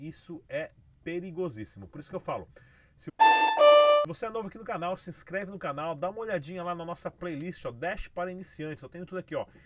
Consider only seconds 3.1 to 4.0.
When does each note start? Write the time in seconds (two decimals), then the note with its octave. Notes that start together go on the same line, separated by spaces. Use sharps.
3.21 A5
3.60 D5